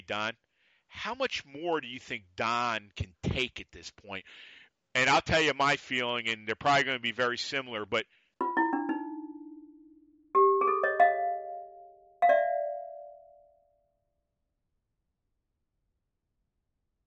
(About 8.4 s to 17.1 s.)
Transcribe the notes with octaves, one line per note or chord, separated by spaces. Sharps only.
F4
E4
D4
D#4
G4
G#4
A4
C#5 D#5
D#5 F5
F5
D5 E5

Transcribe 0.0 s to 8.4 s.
Don, how much more do you think Don can take at this point? And I'll tell you my feeling, and they're probably going to be very similar, but